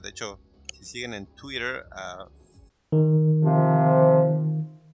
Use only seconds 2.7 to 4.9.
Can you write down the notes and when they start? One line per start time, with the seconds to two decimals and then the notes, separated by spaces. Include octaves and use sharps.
2.92 D#3
3.44 C3 F3 F4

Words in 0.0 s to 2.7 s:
De hecho, si siguen en Twitter a,